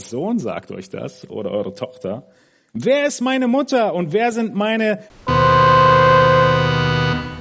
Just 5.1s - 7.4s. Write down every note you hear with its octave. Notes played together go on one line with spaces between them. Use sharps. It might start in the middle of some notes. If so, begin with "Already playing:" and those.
D#2 B2 B3 C5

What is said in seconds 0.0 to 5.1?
Sohn sagt euch das oder eure Tochter. Wer ist meine Mutter und wer sind meine